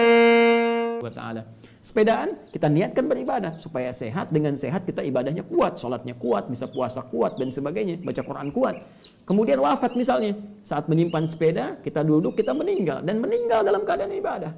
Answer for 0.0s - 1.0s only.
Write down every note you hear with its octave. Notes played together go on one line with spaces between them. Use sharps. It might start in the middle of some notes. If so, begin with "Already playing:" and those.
Already playing: A#3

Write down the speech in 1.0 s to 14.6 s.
wa taala. Sepedaan kita niatkan beribadah supaya sehat, dengan sehat kita ibadahnya kuat, sholatnya kuat, bisa puasa kuat dan sebagainya, baca Quran kuat. Kemudian wafat misalnya, saat menyimpan sepeda, kita duduk, kita meninggal dan meninggal dalam keadaan ibadah